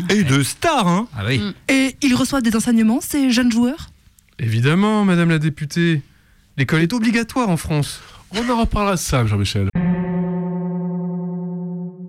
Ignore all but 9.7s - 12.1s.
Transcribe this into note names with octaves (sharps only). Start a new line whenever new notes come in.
F3 F#3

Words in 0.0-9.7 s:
hein. Et de stars, hein Ah oui. Et ils reçoivent des enseignements, ces jeunes joueurs? Évidemment, madame la députée. L'école est obligatoire en France. On en reparlera de ça, Jean-Michel.